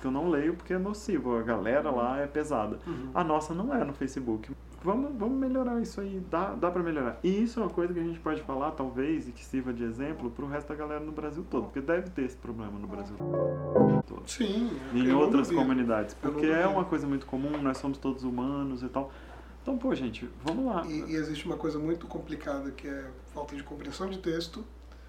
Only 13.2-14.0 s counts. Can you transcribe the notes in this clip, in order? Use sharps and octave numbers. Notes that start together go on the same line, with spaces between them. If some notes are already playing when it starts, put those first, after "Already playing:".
Already playing: F2 D3 C#5
C#5
C5
C#2 C3 D#3 B4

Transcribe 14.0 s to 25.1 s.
todo. Sim. E em outras comunidades, porque é uma coisa muito comum, nós somos todos humanos e tal. Então, pô, gente, vamos lá. E, e existe uma coisa muito complicada que é falta de compreensão de texto